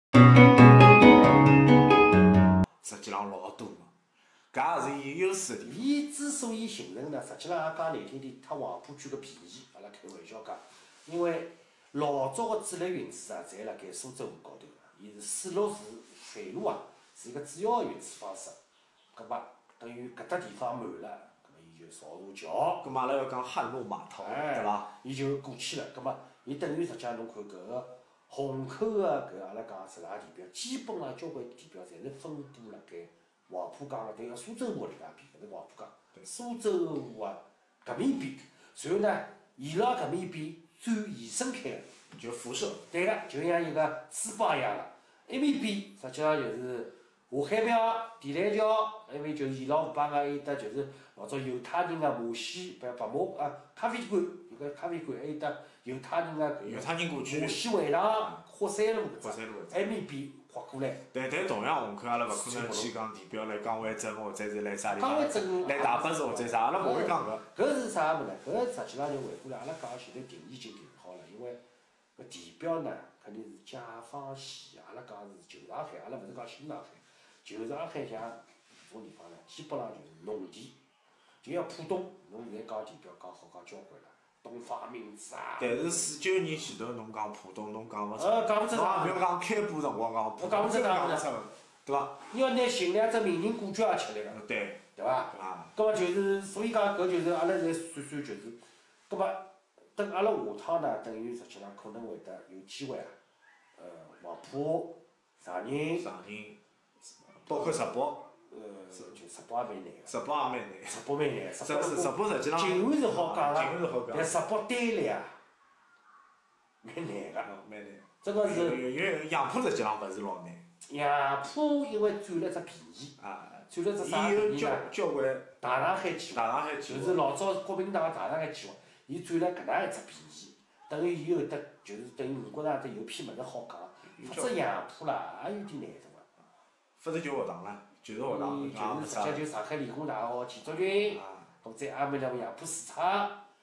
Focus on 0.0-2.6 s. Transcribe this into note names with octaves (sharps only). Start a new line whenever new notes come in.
B2 C#4
B3 C#4
B2 G#3
C#4 G#4
B3 D#4
C#4
C#3 D#4
C#3
B3
G#4
F#2
F#2